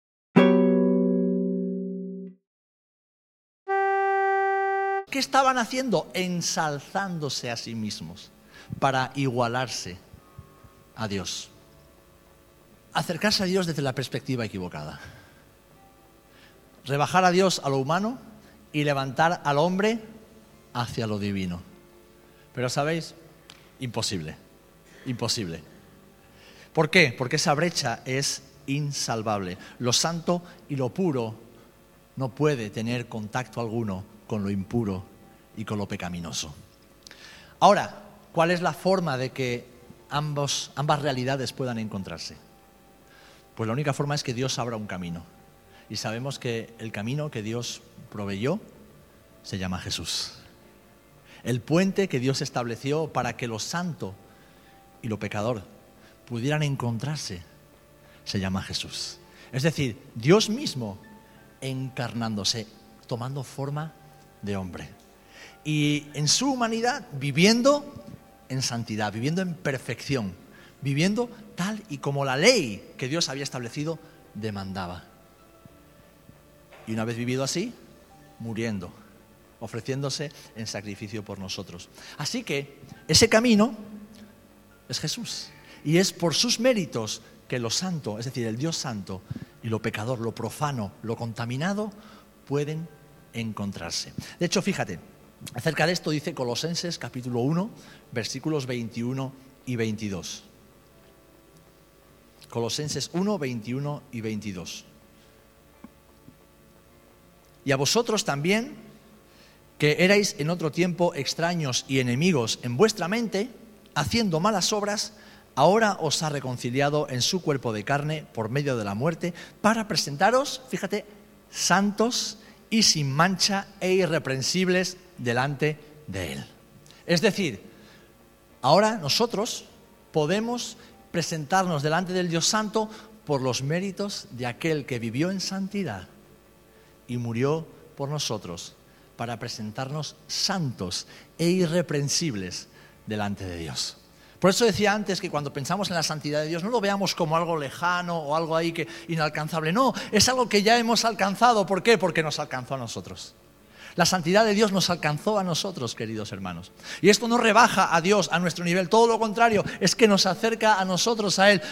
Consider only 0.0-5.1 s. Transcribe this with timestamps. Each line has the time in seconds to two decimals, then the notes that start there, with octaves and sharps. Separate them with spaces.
0.36 F#3 B3 G4 B4 C#5
3.68 G4